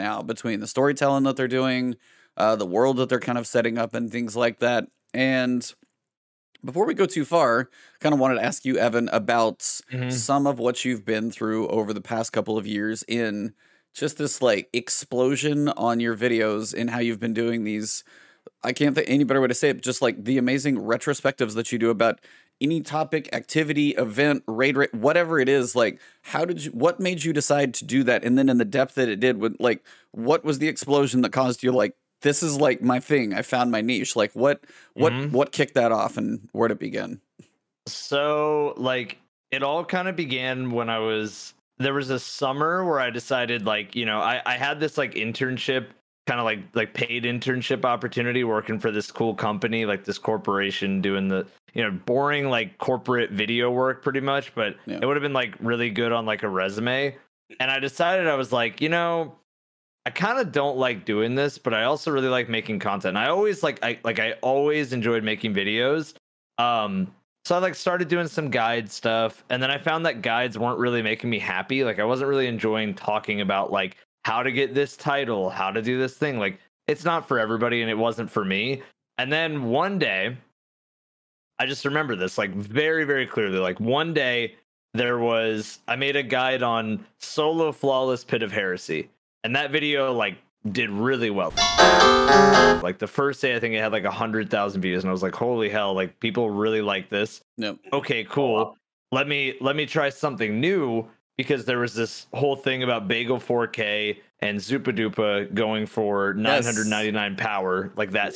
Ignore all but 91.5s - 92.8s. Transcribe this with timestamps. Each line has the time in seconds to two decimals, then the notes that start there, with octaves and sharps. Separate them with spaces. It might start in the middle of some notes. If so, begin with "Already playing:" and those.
91.57 F5 A5 B5 C#6
91.78 D#3 F3 F#3 A3 E4 F4
92.00 B3 G4 A4 C5
92.28 C#3 G3
92.53 E2 B2 A3 G#4 C5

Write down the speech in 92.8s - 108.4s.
Like the first day I think it had like a hundred thousand views and I was like, holy hell, like people really like this No, okay oh, cool let me let me try something new because there was this whole thing about bagel 4k and zupa dupa going for 999 power like that mm-hmm.